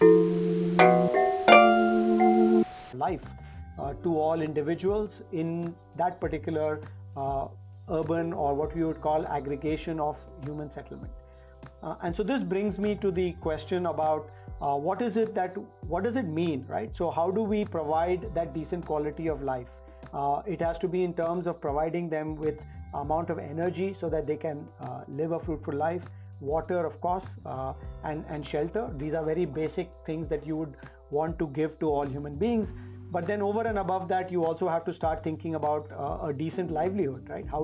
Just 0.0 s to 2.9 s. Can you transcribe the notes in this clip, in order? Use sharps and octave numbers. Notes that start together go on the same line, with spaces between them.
F3 E4 F#4 A4
B2 F#4 F5 F#5
G4 E5 F#5
A3 F4 D5 F5 G5
F#5